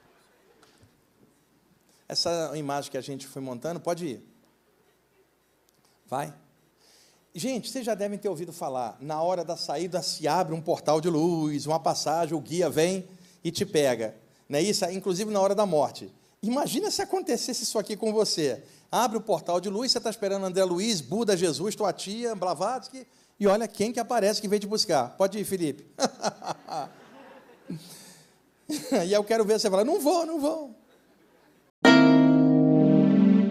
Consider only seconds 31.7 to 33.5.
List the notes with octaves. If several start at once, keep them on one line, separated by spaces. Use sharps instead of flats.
D#3 A#3 C4 E4 A#4
G3 A3